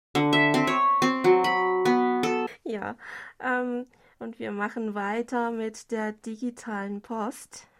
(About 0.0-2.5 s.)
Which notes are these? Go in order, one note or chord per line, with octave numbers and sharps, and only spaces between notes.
D3
E5
C4
C#5
C4
F#3
B5
B3
A4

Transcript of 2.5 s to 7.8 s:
Ja. Ähm, und wir machen weiter mit der digitalen Post.